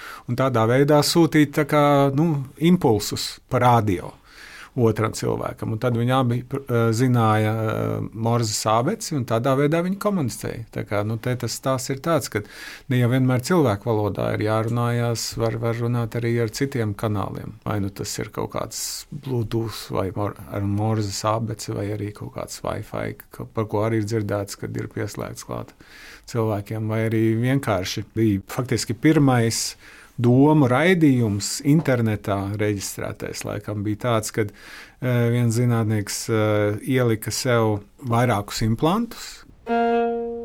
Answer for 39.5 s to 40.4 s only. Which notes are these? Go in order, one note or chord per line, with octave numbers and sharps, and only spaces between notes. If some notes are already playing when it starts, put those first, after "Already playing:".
A#3